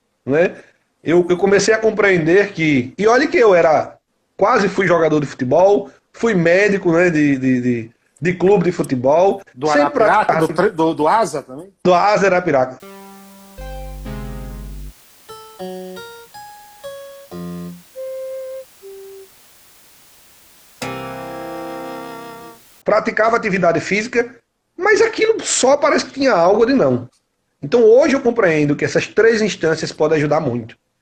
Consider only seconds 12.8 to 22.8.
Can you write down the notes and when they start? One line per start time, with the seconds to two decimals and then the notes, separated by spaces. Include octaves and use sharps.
12.82 G3
13.58 G1 C5 G5
14.05 C3 G#3 C4
15.29 A4
15.59 F#3
15.96 A#4
16.34 G#5
16.84 C#5
17.32 F2
17.95 C5
18.82 G4
20.82 C2 C3 E3 A#3 C4